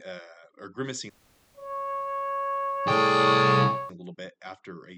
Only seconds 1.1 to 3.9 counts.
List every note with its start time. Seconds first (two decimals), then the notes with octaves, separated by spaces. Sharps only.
1.57 C#5
2.87 C2 A2 G#4 D5 G5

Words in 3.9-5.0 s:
a little bit after a